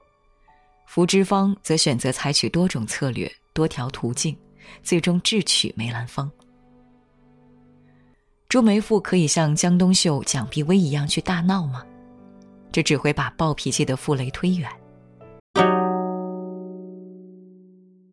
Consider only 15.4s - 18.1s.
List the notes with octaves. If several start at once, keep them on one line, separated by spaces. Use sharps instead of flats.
F#3 D#4 G4